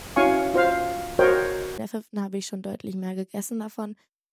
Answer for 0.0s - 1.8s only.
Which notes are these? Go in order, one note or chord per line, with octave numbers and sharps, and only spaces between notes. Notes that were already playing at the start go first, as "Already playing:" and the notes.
C#4 E4 F#4 F5 G#5 C#6
F4 C5 F5
F#4 A#4 C5 C#5 D#5 G5